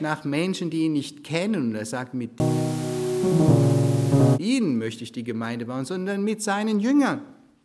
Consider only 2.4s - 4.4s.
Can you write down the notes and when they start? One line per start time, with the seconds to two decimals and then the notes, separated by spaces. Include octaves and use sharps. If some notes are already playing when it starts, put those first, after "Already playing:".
Already playing: B2 D#3
3.23 F#3
3.31 E3
3.39 D#3
3.48 A#2 C#3
4.12 C#3
4.19 B2